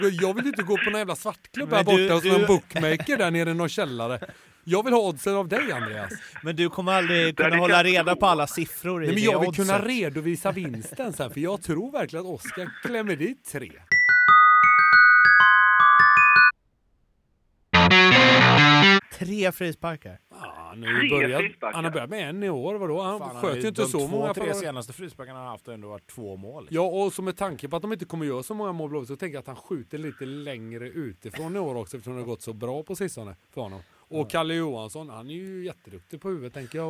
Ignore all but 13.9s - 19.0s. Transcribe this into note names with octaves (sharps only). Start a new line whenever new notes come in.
B6
F#6
D#6
C#7
G6
F#6
G#6
C6
D6
A6
D#7
F#6
F2
F#3
B2 C4
B1
D3
G3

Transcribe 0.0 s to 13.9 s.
jag vill inte gå på någon jävla svartklubb här borta hos någon bookmaker där nere i någon källare. Jag vill ha oddsen av dig Andreas. Men du kommer aldrig kunna hålla reda på alla siffror i Nej, men Jag vill kunna redovisa vinsten sen, för jag tror verkligen att Oskar klämmer dit tre.